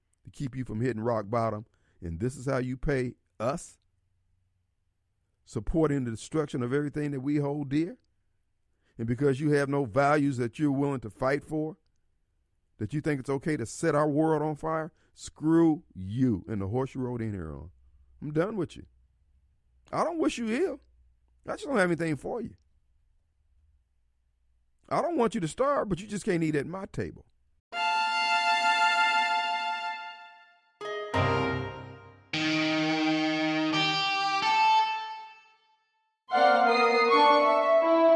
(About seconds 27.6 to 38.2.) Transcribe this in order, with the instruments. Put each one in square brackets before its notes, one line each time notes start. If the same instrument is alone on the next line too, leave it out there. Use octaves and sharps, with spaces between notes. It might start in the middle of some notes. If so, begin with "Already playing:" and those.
[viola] F5 A5
[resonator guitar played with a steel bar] G#4 D#5
[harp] C2 G2 [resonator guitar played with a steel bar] C#3 A#3 A5 [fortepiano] C4 D#5 [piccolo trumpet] A#4
[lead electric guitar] D#3
G4
A4
[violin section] A#3 C4 D5 F5 F#5 C6
B3 A#4 D#6 C7
D4 C#6
E5
E4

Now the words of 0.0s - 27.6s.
to keep you from hitting rock bottom. And this is how you pay us? Supporting the destruction of everything that we hold dear? And because you have no values that you're willing to fight for, that you think it's okay to set our world on fire, screw you and the horse you rode in here on. I'm done with you. I don't wish you ill. I just don't have anything for you. I don't want you to starve, but you just can't eat at my table.